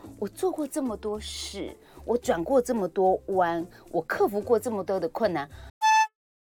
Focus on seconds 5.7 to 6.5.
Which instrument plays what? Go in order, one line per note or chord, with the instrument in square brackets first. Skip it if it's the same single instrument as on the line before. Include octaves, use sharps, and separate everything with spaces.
[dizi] A5